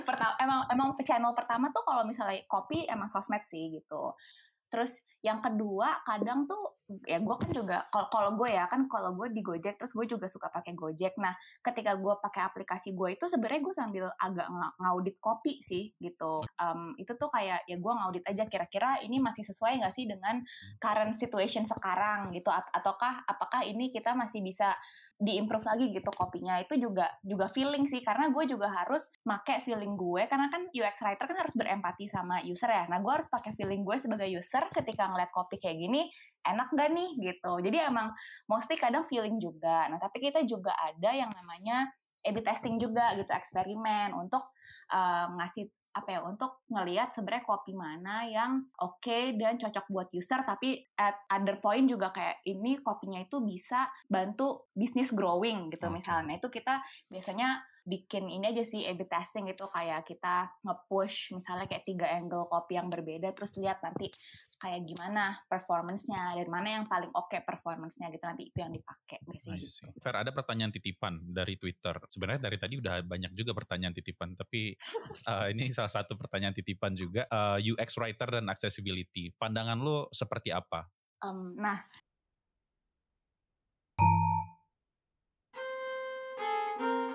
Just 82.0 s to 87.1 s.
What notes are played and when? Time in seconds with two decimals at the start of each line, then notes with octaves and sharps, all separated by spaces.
83.99 G2 E3 A5 A#5
85.54 C5
86.37 G#4 A4
86.79 C4 A#4